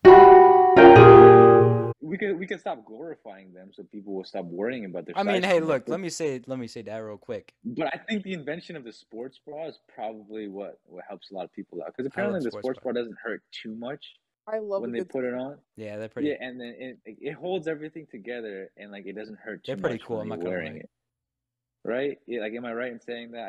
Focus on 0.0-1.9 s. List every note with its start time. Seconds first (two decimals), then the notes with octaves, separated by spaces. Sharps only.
0.05 F#4 G4 B5
0.76 C#4 F4 A#4 G5
0.96 A#2 G4 G#4